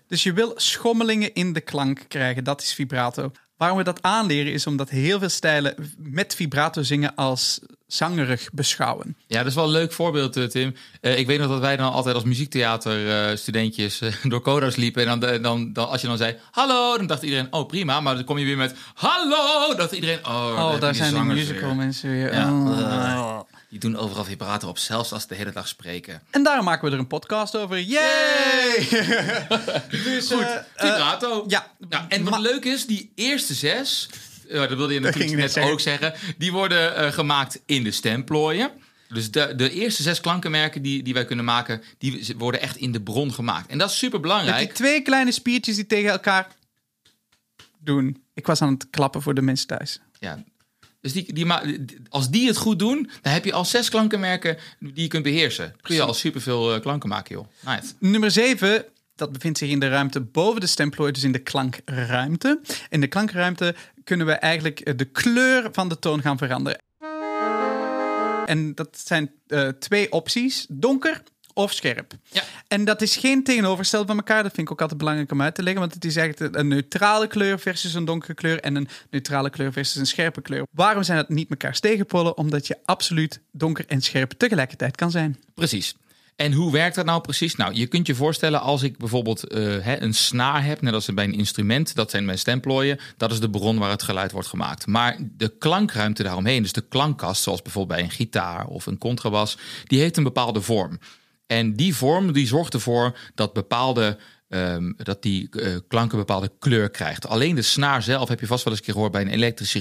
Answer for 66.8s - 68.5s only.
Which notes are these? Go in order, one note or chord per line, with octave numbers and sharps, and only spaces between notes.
D#4
G#4
A3
C4
D#4
G#4
A3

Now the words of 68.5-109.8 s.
En dat zijn eh, twee opties: donker of scherp. Ja. En dat is geen tegenovergestelde van elkaar. Dat vind ik ook altijd belangrijk om uit te leggen. Want het is eigenlijk een neutrale kleur versus een donkere kleur. En een neutrale kleur versus een scherpe kleur. Waarom zijn dat niet mekaars tegenpolen? Omdat je absoluut donker en scherp tegelijkertijd kan zijn. Precies. En hoe werkt dat nou precies? Nou, je kunt je voorstellen als ik bijvoorbeeld eh, een snaar heb, net als bij een instrument, dat zijn mijn stemplooien, dat is de bron waar het geluid wordt gemaakt. Maar de klankruimte daaromheen, dus de klankkast, zoals bijvoorbeeld bij een gitaar of een contrabas, die heeft een bepaalde vorm. En die vorm die zorgt ervoor dat bepaalde ehm, dat die eh, klank een bepaalde kleur krijgt. Alleen de snaar zelf heb je vast wel eens een keer gehoord bij een elektrische